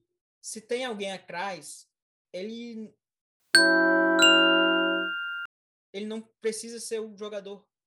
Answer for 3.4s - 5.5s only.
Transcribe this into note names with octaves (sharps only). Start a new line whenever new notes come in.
F#3 C#4 E4 G6
F6 F7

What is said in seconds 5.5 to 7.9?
ele não precisa ser o jogador